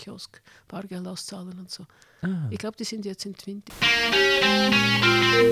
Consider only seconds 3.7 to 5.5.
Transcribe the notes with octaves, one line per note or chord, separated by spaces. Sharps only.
A#3 D#4
C#4 G4
G#3 C4
A#2 C#4
C4 F4
C4
A#4